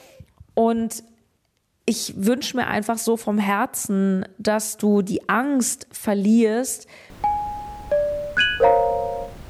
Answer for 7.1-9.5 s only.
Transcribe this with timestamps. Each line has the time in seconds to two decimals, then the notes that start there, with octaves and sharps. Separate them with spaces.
7.24 G#5
7.91 D5
8.37 F#6 G#6 D#7 F#7
8.60 A#4 C5 C#5 F5 A#5